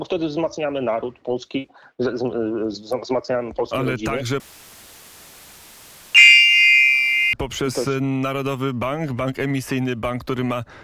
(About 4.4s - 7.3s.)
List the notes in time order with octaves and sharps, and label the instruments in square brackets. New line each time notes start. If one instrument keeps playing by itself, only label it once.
[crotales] C7 D7 D#7 F7